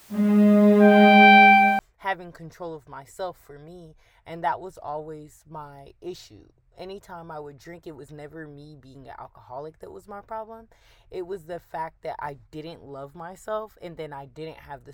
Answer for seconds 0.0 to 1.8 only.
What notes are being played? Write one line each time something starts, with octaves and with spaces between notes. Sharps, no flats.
G#3
G5